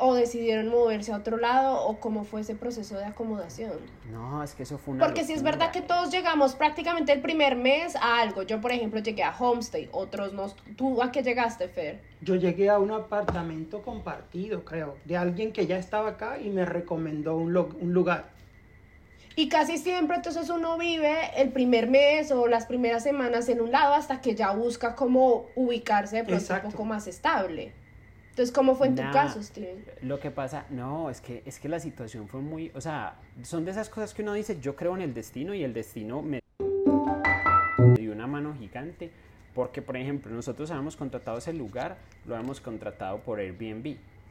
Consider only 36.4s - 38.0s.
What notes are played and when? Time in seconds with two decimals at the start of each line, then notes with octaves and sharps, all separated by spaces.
36.60 G4
36.86 D4
37.07 G5
37.25 B6
37.46 E6
37.78 B2